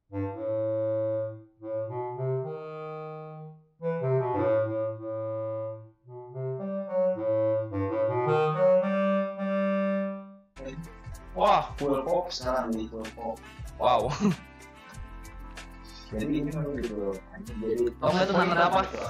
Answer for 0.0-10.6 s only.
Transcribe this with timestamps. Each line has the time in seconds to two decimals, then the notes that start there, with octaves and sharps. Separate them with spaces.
0.12 G2
0.31 A2
1.59 A2
1.88 B2
2.16 C3
2.43 D#3
3.82 E3
4.01 C3
4.19 B2
4.34 G2
4.37 A2
4.65 A2
4.92 A2
6.04 B2
6.32 C3
6.59 G3
6.87 F#3
7.15 A2
7.71 G2
7.89 A2
8.08 B2
8.26 D#3
8.54 F#3
8.81 G3
9.37 G3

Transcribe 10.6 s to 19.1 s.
Eh. wah. Full pop sekarang di full pop. Wow. Jadi ini kan gitu jadi nggak, itu tanda apa?